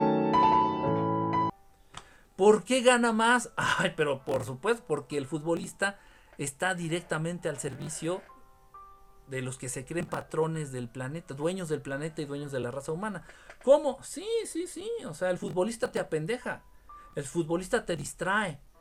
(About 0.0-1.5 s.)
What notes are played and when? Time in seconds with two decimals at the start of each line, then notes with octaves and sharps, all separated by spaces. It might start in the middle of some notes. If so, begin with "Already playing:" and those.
Already playing: D#3 F#3 A3 C#4 A5
0.33 B5
0.43 A5
0.52 B5
0.83 A2 E3 A3 C#4
1.33 B5